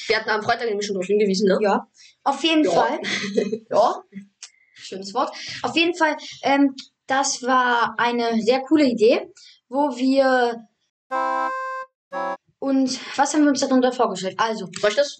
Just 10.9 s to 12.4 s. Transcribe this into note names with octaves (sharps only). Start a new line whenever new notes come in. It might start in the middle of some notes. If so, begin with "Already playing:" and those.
C4 E4 C5
F#3 C4 E4 C#5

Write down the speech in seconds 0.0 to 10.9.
Wir hatten am Freitag nämlich schon darauf hingewiesen, ne? Ja, auf jeden Ja. Fall. ja, schönes Wort. Auf jeden Fall, ähm, das war eine sehr coole Idee, wo wir